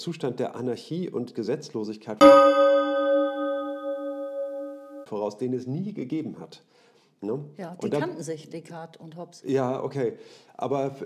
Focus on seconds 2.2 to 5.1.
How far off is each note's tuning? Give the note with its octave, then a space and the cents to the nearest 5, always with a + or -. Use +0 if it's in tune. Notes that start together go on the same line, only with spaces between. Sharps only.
D4 +0 C#5 +0 D#6 +0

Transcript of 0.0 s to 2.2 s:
Zustand der Anarchie und Gesetzlosigkeit